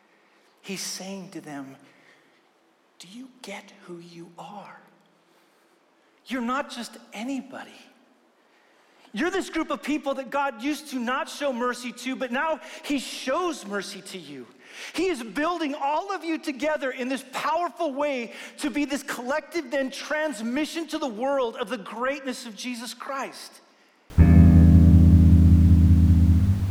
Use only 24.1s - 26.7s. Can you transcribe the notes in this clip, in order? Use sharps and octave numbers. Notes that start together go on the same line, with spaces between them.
F#1 E2 G2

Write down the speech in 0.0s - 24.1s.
He's saying to them, Do you get who you are? You're not just anybody. You're this group of people that God used to not show mercy to, but now He shows mercy to you. He is building all of you together in this powerful way to be this collective, then transmission to the world of the greatness of Jesus Christ.